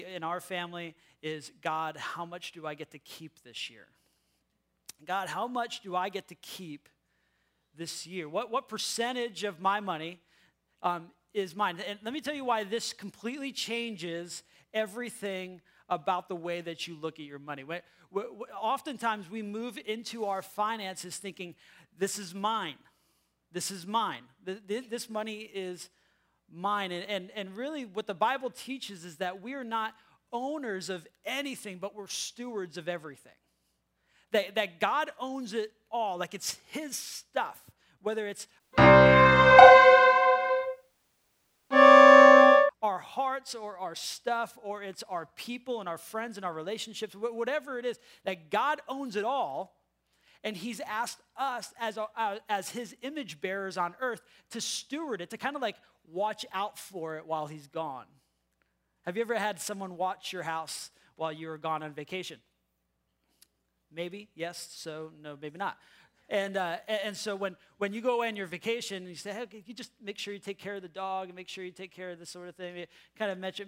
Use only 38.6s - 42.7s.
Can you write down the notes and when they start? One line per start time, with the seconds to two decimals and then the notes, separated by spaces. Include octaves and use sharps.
38.78 C2 C5
39.59 F#5
41.73 C4 C#5 D5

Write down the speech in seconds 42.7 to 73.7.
our hearts or our stuff, or it's our people and our friends and our relationships, whatever it is, that God owns it all. And he's asked us as, as his image bearers on earth to steward it, to kind of like watch out for it while he's gone. Have you ever had someone watch your house while you were gone on vacation? Maybe, yes, so, no, maybe not. And, uh, and so when, when you go on your vacation, you say, hey, you just make sure you take care of the dog and make sure you take care of this sort of thing. Kind of make,